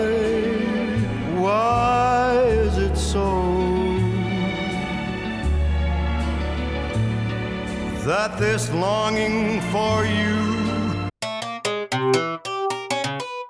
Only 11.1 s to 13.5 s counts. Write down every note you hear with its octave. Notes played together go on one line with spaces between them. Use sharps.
A3
A#3
G#3
C3
E3
G4
A#4
C#4
C#3
B4